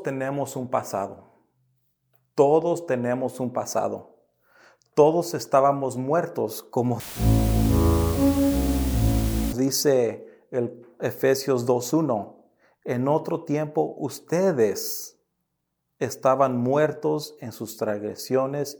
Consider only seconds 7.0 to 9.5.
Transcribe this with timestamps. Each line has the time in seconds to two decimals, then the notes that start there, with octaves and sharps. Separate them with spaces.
7.17 A1
7.65 E2
8.17 C#4
8.51 C2
8.90 A1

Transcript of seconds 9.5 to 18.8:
dice el Efesios 2.1. En otro tiempo ustedes estaban muertos en sus transgresiones